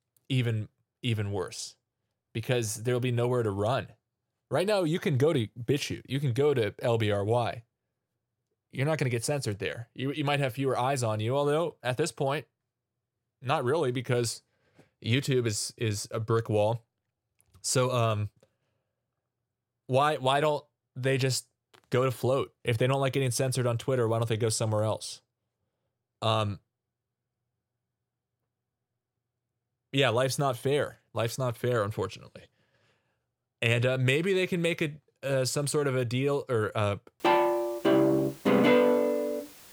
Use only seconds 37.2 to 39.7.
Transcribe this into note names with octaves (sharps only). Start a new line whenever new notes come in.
F4 D5 G5 A5 B5
C#2 E4 G4 D5
G2 C3 G3 G#3 B3
B3 D4 E4 G4 A4 B4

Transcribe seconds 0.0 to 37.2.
even even worse because there'll be nowhere to run. Right now, you can go to BitChute, you can go to LBRY. You're not going to get censored there. You, you might have fewer eyes on you, although at this point, not really, because YouTube is is a brick wall. So, um, why why don't they just go to Flote? If they don't like getting censored on Twitter, why don't they go somewhere else? Um, yeah, life's not fair. Life's not fair, unfortunately and uh, maybe they can make a uh, some sort of a deal or uh,